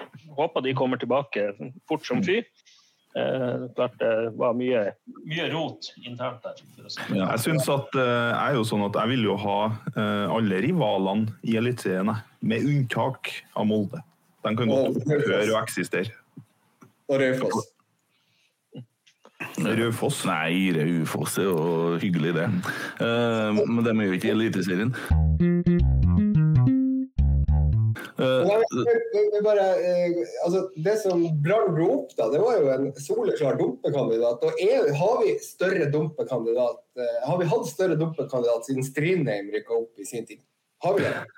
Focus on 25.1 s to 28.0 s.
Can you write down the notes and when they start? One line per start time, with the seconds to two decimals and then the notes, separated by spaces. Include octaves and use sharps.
25.11 D#2
25.40 F3
25.66 F3
25.79 C2
26.03 F2
26.17 G#3
26.35 D#3
26.55 B2
26.67 C4
27.18 C#2
27.48 D2
27.73 A2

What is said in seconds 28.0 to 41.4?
Eh, eh, altså, det som Brann dro opp, da, det var jo en soleklar dumpekandidat. Og er, har vi større dumpekandidat uh, Har vi hatt større dumpekandidat siden Strindheim rykka opp i sin tid? Har vi det?